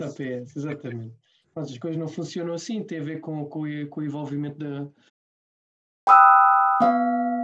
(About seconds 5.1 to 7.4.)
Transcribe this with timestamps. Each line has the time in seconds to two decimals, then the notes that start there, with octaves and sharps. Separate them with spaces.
6.07 G5 B5 D#6 E6 F#6
6.80 B3 F5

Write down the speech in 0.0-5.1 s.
A estar PS, exatamente. Mas as coisas não funcionam assim, tem a ver com, com, com o envolvimento da,